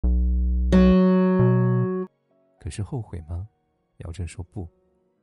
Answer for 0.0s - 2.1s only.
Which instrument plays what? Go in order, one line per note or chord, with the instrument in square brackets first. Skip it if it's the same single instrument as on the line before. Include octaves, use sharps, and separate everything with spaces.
[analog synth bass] B1
[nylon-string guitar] F#3
[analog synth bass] B2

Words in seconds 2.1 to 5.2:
可是后悔吗？姚振说不。